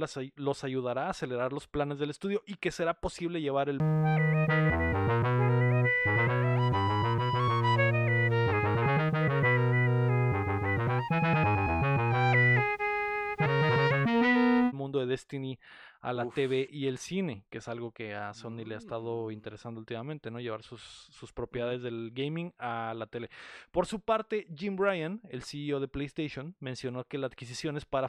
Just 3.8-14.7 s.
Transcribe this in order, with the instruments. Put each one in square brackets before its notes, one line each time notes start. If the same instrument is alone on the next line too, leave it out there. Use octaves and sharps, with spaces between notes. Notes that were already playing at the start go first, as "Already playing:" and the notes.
Already playing: [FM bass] D#3
[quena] G5
B4
D#5
[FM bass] D#3 [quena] B4
[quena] B4
[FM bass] E2
[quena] B4
[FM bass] G2 [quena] A#4
[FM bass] A#2
B2
[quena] G#4
A#4
B4
D#5
B4
[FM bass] G#2
A#2
[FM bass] B2 [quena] C#5
[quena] E5
B5
[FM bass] G2 [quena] B5
[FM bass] G#2
A#2
[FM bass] B2 [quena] B5
[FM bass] B2
[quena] C#6
[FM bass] A#2
[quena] B5
C#5
D#5
B4
A#4
[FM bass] G2
[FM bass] G#2 [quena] G#4
[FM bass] G#2 [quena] A#4
[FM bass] A#2
[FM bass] C#3 [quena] G#4
[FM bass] D#3
D#3
[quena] B4
[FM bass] C#3 [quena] A#4
[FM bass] B2 [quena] B4
[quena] A#4
B4
A#4
G#4
[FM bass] G2
G2
[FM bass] G2 [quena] B4
[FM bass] A#2 [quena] A#4
[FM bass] B2 [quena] G5
[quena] A#5
[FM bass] E3 [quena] G#5
[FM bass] E3
D#3
G#2
G2
E2
C#3
A#2
[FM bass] B2 [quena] G5
[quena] B4
G#4
G#4
[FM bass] D#3 [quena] G#4
[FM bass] C#3 [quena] A#4
[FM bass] D#3
B2
C#3
[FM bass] C#3 [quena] C#5
[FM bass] A#3
[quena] A#4
[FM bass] B3 [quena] B4
[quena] A#4